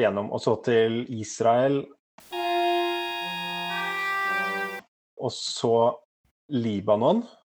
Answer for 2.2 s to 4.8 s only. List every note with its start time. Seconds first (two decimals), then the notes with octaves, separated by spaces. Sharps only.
2.32 F4 G#5 A#5
3.22 F3
3.71 G4
4.25 G2 F#3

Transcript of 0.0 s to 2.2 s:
igjennom. Og så til Israel,